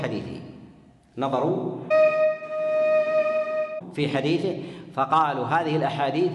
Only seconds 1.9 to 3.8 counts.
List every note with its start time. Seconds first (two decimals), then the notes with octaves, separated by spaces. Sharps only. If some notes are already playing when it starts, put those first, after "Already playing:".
Already playing: D#5
2.49 D#5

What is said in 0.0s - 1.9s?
حديثه. نظروا